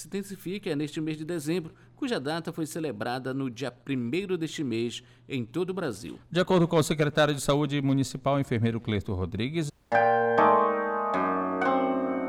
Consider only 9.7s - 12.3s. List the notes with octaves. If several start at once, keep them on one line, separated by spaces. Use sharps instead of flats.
A#2 G5
G#3 A3 D#4 D5
F#2
C4 F#5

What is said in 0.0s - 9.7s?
se intensifica neste mês de dezembro, cuja data foi celebrada no dia 1 deste mês em todo o Brasil. De acordo com o secretário de Saúde Municipal, enfermeiro Cleito Rodrigues,